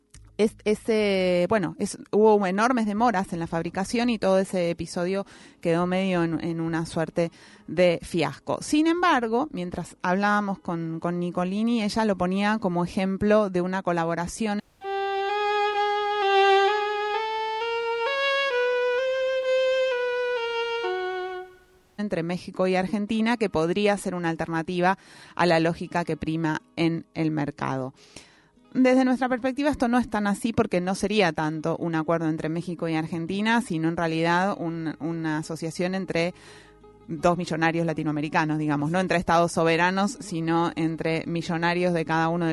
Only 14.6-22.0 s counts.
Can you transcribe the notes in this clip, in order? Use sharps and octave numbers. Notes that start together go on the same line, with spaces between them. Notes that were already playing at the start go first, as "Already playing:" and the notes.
G4
G#4
G#4
G4
G#4
A4
A#4
C#5
B4
C5
C5
B4
A#4
F#4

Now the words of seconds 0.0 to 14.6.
es, ese, bueno, hubo enormes demoras en la fabricación y todo ese episodio quedó medio en, una suerte de fiasco. Sin embargo, mientras hablábamos con, con Nicolini, ella lo ponía como ejemplo de una colaboración